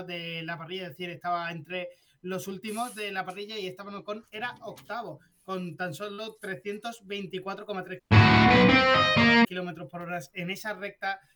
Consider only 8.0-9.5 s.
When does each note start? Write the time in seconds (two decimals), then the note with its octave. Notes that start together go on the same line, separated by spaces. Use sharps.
8.12 A2 F#4
8.48 B1 B4
8.69 C4
8.94 D#5
9.17 A#3